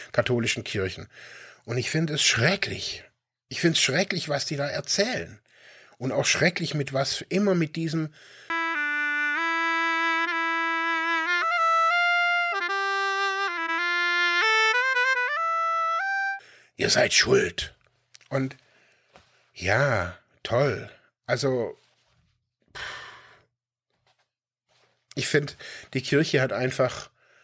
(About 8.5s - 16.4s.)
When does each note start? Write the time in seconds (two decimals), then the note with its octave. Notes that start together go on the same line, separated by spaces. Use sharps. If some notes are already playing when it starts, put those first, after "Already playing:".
Already playing: E4
8.75 D4
9.38 E4
10.27 F4
10.32 E4
11.27 F4
11.42 E5
11.51 F5
11.58 E5
11.90 F5
12.53 G4
12.60 F4
12.69 G4
13.48 F4
13.58 E4
13.68 E4
13.79 F4
14.42 A4
14.74 B4
14.84 C5
14.94 B4
15.05 C5
15.16 B4
15.28 D5
15.37 E5
16.00 G5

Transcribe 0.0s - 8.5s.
katholischen Kirchen. Und ich finde es schrecklich. Ich finde es schrecklich, was die da erzählen. Und auch schrecklich mit was, immer mit diesem,